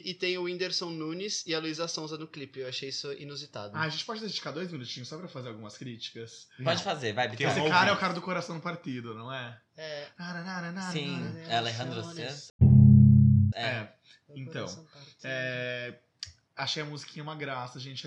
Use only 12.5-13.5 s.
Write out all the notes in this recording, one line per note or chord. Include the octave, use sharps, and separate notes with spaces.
G2 C3 G#3